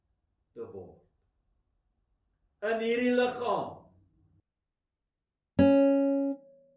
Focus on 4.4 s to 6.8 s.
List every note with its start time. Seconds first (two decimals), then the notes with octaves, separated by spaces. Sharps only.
5.59 C#4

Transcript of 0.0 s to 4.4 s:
te word. In hierdie liggaam